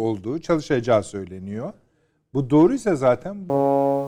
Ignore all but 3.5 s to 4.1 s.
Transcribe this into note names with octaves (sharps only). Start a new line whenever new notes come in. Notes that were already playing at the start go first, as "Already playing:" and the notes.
Already playing: C#3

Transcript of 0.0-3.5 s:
olduğu, çalışacağı söyleniyor. Bu doğruysa zaten